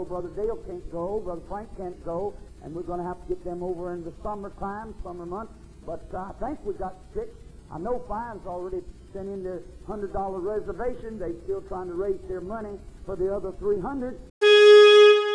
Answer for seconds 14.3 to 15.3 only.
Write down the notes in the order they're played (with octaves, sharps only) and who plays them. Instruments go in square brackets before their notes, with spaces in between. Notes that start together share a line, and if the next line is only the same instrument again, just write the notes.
[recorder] G#4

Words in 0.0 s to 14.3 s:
Brother Dale can't go. Brother Frank can't go. And we're going to have to get them over in the summertime, summer months. But uh, I think we got six. I know Fine's already sent in their hundred dollar reservation. They're still trying to raise their money for the other three hundred.